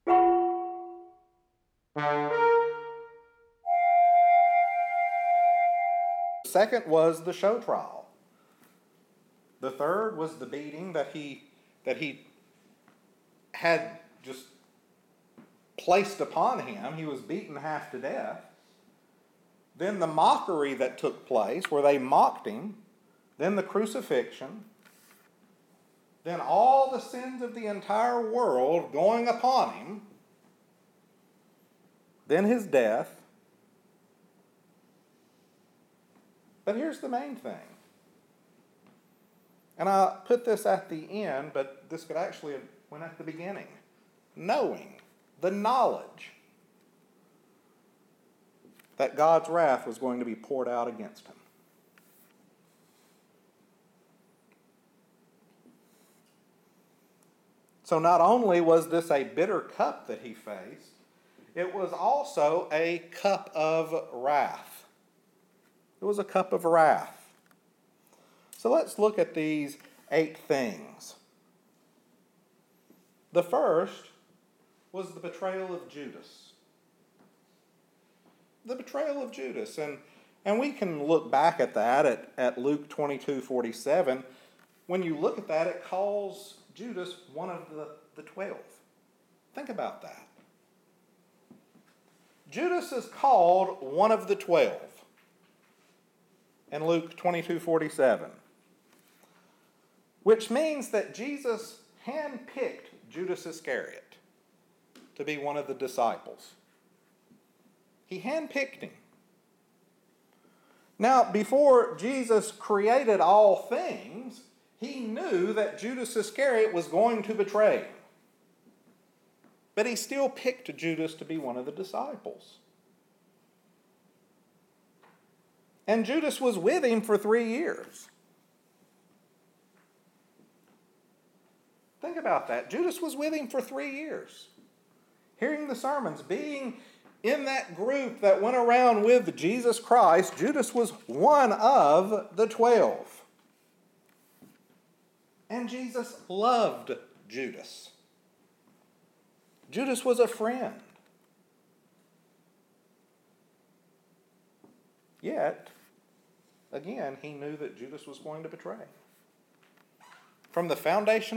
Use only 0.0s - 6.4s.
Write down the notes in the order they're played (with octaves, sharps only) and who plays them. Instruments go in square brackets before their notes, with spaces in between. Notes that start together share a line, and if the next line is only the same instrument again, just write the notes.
[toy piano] F4 G#4 E5 F#5 B5 C#6
[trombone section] D3
A#4
[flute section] F5 G5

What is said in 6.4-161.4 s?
second was the show trial. The third was the beating that he that he had just placed upon him. He was beaten half to death. Then the mockery that took place, where they mocked him. Then the crucifixion. Then all the sins of the entire world going upon him. Then his death. But here's the main thing and I put this at the end, but this could actually have went at the beginning. Knowing, the knowledge that God's wrath was going to be poured out against him. So not only was this a bitter cup that he faced, it was also a cup of wrath. It was a cup of wrath. So let's look at these eight things. The first was the betrayal of Judas. The betrayal of Judas. And, and we can look back at that at, at Luke 22 47. When you look at that, it calls Judas one of the, the twelve. Think about that. Judas is called one of the twelve in Luke 22 47 which means that Jesus handpicked Judas Iscariot to be one of the disciples. He handpicked him. Now, before Jesus created all things, he knew that Judas Iscariot was going to betray. But he still picked Judas to be one of the disciples. And Judas was with him for three years. Think about that. Judas was with him for three years, hearing the sermons, being in that group that went around with Jesus Christ. Judas was one of the twelve. And Jesus loved Judas. Judas was a friend. Yet, again, he knew that Judas was going to betray. From the foundation